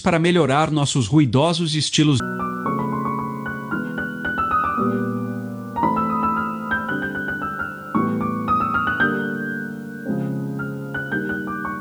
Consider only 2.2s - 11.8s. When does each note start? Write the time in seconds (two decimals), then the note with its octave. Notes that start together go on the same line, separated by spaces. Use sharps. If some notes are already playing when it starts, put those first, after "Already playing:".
Already playing: B2 F#3 B3 E6 F#6
2.39 D6
2.65 C#3 F3 A3 C4 C#6
2.79 B5
2.92 C6
3.05 C#6
3.19 C#6
3.46 F#6
3.71 E3 G#3 B3 F6
3.98 F#6
4.25 F#6
4.38 E6
4.51 D#6
4.64 D6
4.77 A#2 G3 B3
5.76 A#5
5.83 E3 A3 C4 B5
5.96 E6
6.10 D#6
6.23 E6
6.36 F6
6.71 G6
6.89 D3 G3 C4 F#6
7.02 G6
7.15 F#6
7.28 F#6
7.42 E6
7.59 F6
7.94 A2 E3 G3 B3 C#6
8.21 D6
8.48 D#6
8.60 E6
8.74 F6
8.87 F#6
9.00 D3 G3 A#3 G6
10.06 C#3 F3 G#3 C4
10.59 F6
10.94 F#6
11.11 D#3 G3 A#3 G6
11.29 F#6
11.47 D6
11.65 C#6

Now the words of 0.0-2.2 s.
para melhorar nossos ruidosos estilos